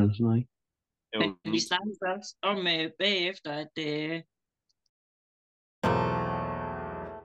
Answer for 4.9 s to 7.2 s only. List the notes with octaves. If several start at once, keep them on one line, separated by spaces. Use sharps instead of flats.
B1 E2 F3 A3 A#3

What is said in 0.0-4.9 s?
eller sådan noget, ikke? var, Men vi snakkede først om øh, bagefter, at øh,